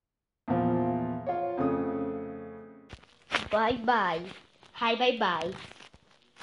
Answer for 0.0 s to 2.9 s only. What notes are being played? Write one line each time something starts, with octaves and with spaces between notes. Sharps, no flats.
E2 A#2 F3
F4 C#5
F2 C#3 A3 D#6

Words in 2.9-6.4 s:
Bye bye. Hi, bye bye.